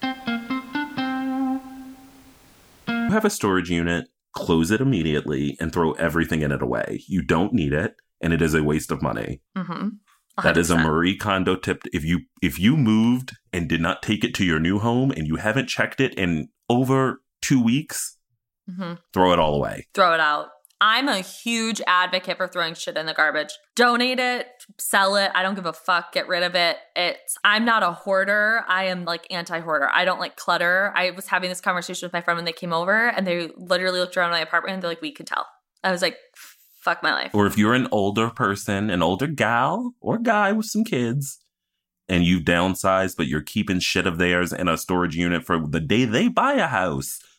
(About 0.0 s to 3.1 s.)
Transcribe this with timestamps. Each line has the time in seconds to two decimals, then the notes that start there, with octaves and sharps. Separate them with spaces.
0.03 C4
0.27 A#3
0.50 C4
0.75 D4
0.98 C4
2.89 A#3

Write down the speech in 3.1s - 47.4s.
have a storage unit, close it immediately and throw everything in it away. You don't need it and it is a waste of money. Mm-hmm. That is a Marie Kondo tip. If you if you moved and did not take it to your new home and you haven't checked it in over two weeks, mm-hmm. throw it all away. Throw it out. I'm a huge advocate for throwing shit in the garbage. Donate it, sell it. I don't give a fuck. Get rid of it. It's I'm not a hoarder. I am like anti-hoarder. I don't like clutter. I was having this conversation with my friend when they came over and they literally looked around my apartment and they're like, we could tell. I was like, fuck my life. Or if you're an older person, an older gal or guy with some kids, and you've downsized, but you're keeping shit of theirs in a storage unit for the day they buy a house.